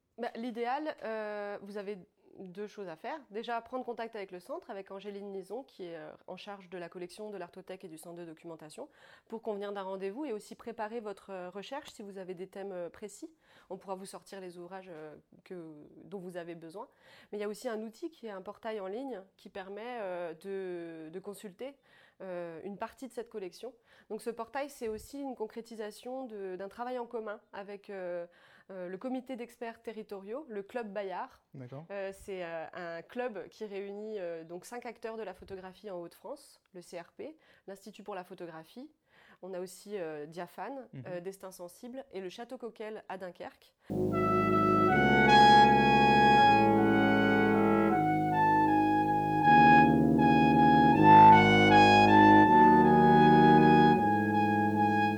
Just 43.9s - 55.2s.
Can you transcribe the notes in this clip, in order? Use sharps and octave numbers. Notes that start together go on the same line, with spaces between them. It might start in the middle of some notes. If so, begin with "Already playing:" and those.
Already playing: G#1 G#2 F#3
E5
E5
C#2 B2 A3 C#4 F#5
G#5
G#5
A1 A2 G#3 C#4
F#5
E5
G#1 G#2 D#3 F#5
A5
G#5
G#5
D#2 C#3 E3 G#5
G#5
G#5
G#1 G#2 D#3 A5
F#5
G#5
A5
D#2 D#3 F#3 B3 A5
G#5
G#5
G#2 E3 A3 G#5
G#5
G#5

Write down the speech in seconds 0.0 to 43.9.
Bah, L'idéal, euh, vous avez deux choses à faire. Déjà, prendre contact avec le centre, avec Angéline Nison, qui est euh, en charge de la collection de l'artothèque et du centre de documentation, pour convenir d'un rendez-vous et aussi préparer votre euh, recherche si vous avez des thèmes euh, précis. On pourra vous sortir les ouvrages dont vous avez besoin. Mais il y a aussi un outil qui est un portail en ligne qui permet de consulter euh, une partie de cette collection. Donc ce portail, c'est aussi une concrétisation d'un travail en commun avec euh, euh, le comité d'experts territoriaux, le Club Bayard. c'est un club qui réunit donc cinq acteurs de la photographie en Haute-France, le CRP, l'Institut pour la photographie, on a aussi euh, Diaphane, euh, Destin sensible et le Château Coquel à Dunkerque.